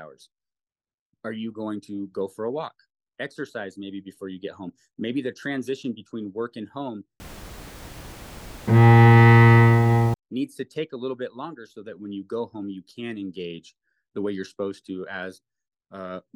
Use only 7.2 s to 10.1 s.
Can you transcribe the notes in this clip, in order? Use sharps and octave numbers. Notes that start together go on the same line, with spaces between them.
A#2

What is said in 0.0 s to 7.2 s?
hours? Are you going to go for a walk? Exercise maybe before you get home. Maybe the transition between work and home